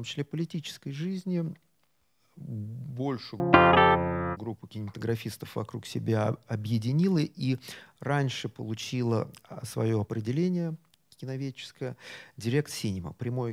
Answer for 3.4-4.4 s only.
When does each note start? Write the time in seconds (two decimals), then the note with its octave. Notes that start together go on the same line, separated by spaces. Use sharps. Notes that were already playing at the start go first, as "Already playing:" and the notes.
Already playing: C#3 F3
3.53 F2 F4 G4
3.73 G#4
3.77 G4 A4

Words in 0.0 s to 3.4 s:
числе политической жизни, большую